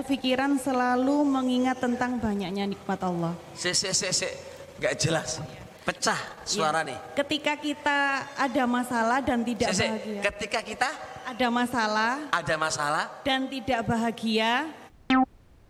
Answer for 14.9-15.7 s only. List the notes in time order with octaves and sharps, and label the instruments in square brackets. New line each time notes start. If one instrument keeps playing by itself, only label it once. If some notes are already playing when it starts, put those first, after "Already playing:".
[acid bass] C4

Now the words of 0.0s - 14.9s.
pikiran selalu mengingat tentang banyaknya nikmat Allah. se se se se nggak jelas pecah suara Ya. nih Ketika kita ada masalah dan tidak se, se. bahagia, ketika kita ada masalah ada masalah dan tidak bahagia,